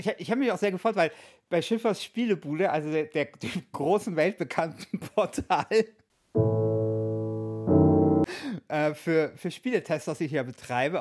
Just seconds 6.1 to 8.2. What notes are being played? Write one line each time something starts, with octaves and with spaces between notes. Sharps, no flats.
A2 E3 A3 E4
F#2 D#3 A3 E4